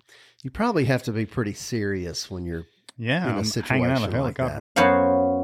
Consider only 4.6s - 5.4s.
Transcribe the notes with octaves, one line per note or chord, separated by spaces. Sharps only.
F#2 B3 F#4 C5 C#5 F5